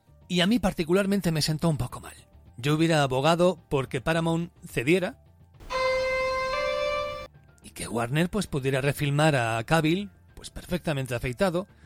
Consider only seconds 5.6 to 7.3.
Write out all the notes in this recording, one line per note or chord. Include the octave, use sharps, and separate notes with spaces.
C5
D5